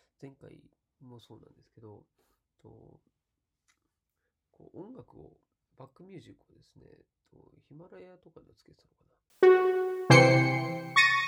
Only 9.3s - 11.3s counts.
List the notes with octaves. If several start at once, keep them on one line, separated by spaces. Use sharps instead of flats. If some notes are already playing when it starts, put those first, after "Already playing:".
F#4
C3 E3 C5 G5 C7 C#7
C#6 A6 A#6 C#7 D#7